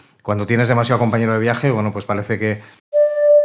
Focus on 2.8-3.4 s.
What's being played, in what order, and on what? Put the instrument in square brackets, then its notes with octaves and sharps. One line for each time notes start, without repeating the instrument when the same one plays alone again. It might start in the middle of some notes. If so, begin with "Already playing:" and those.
[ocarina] D5